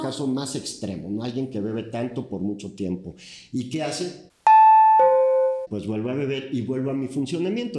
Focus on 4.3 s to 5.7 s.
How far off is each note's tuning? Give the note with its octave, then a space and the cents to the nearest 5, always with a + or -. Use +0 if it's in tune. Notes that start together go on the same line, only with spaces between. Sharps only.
A5 -5
C5 +0